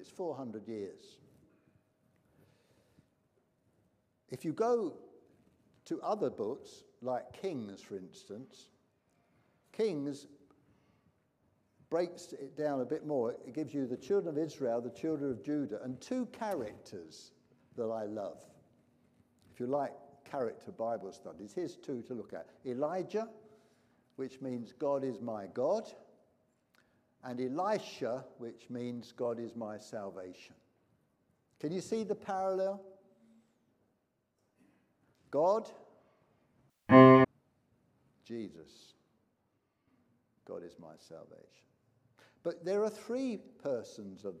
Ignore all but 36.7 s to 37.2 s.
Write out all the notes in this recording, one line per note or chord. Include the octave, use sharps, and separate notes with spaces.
C3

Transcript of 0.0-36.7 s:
It's 400 years. If you go to other books, like Kings, for instance, Kings breaks it down a bit more. It gives you the children of Israel, the children of Judah, and two characters that I love. If you like character Bible studies, here's two to look at Elijah, which means God is my God, and Elisha, which means God is my salvation. Can you see the parallel? God,